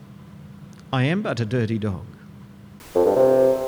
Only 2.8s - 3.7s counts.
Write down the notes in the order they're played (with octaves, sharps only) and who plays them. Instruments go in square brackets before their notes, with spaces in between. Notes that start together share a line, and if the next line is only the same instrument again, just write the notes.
[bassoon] F2
G2
C3